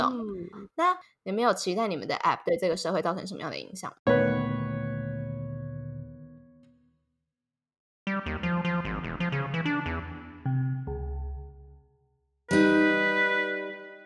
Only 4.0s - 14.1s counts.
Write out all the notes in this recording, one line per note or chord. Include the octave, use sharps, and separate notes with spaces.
D2 A#2 D#3 A3 B3 B4 C#5 C#6
G3
D#2
F3
F3
G#1
E1
F3
C#3
E3
D4
E2
C3
C#2
G3 D#4 B4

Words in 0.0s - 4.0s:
嗯那你们有期待你们的 App 对这个社会造成什么样的影响吗？